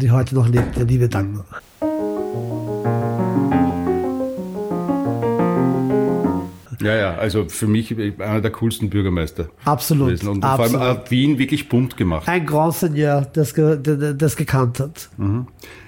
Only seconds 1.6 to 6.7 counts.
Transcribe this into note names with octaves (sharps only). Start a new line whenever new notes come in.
D#4
G#3
F#4
A#2
D#4
G#3
A#2
A#2
F#3
C#3
F2
F2
F#4
C4
C5
F#3
G#3
F3
C#4
A#2
A#3
F3
C3
C3
G#3
F3
F#2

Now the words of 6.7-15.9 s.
ja, ja, also für mich einer der coolsten Bürgermeister. Absolut, gewesen. Und absolut. vor allem äh, Wien wirklich bunt gemacht. Ein Grand Seigneur, das, das, das gekannt hat.